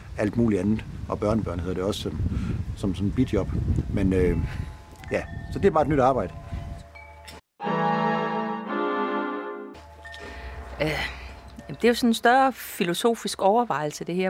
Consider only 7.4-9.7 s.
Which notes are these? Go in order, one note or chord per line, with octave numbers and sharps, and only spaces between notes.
E3 G3 A3 A4 G#5 A#5
G#3 C4 D4 F4